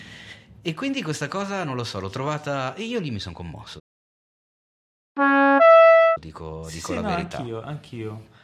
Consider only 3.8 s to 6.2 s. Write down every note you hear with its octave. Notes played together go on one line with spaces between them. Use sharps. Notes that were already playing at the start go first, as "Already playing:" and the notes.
C#4
E5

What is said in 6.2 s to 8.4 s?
dico, Sì, dico sì, la no, verità. Anch'io, anch'io.